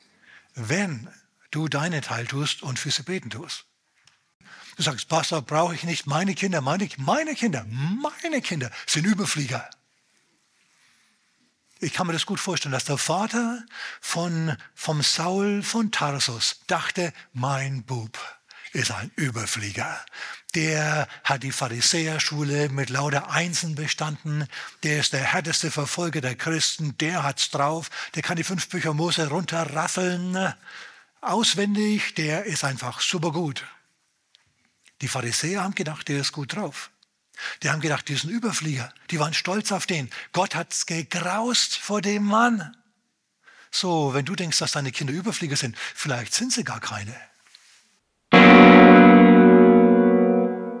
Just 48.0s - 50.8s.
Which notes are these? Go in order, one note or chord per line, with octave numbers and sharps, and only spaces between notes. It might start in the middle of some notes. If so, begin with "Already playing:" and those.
F#3 A#3 B3 D4 F#4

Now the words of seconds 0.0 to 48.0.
Wenn du deinen Teil tust und für sie beten tust. Du sagst, Pastor, brauche ich nicht meine Kinder, meine, meine Kinder, meine Kinder sind Überflieger ich kann mir das gut vorstellen, dass der Vater von, vom Saul von Tarsus dachte, mein Bub ist ein Überflieger. Der hat die Pharisäerschule mit lauter Einsen bestanden. Der ist der härteste Verfolger der Christen. Der hat's drauf. Der kann die fünf Bücher Mose runterrasseln. Auswendig. Der ist einfach super gut. Die Pharisäer haben gedacht, der ist gut drauf. Die haben gedacht, die sind Überflieger. Die waren stolz auf den. Gott hat's gegraust vor dem Mann. So, wenn du denkst, dass deine Kinder Überflieger sind, vielleicht sind sie gar keine.